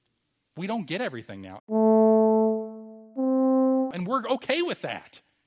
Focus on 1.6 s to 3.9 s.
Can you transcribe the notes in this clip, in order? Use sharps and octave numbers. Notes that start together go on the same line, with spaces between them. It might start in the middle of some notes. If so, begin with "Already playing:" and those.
A3
C4